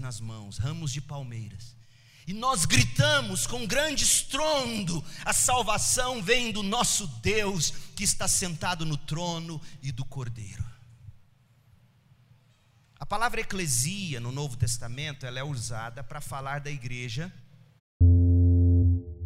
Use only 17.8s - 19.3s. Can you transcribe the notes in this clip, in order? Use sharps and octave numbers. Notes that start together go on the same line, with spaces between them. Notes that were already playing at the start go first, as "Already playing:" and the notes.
F2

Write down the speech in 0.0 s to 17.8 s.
nas mãos, ramos de palmeiras e nós gritamos com grande estrondo: a salvação vem do nosso Deus que está sentado no trono e do Cordeiro. A palavra eclesia no Novo Testamento ela é usada para falar da igreja